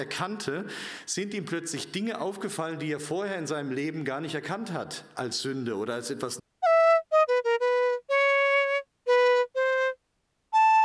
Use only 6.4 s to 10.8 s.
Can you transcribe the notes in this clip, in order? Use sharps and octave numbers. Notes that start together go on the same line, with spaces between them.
F#5
E5
D#5
B4
A#4
B4
C#5
B4
C5
A5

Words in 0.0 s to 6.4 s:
erkannte, sind ihm plötzlich Dinge aufgefallen, die er vorher in seinem Leben gar nicht erkannt hat als Sünde oder als etwas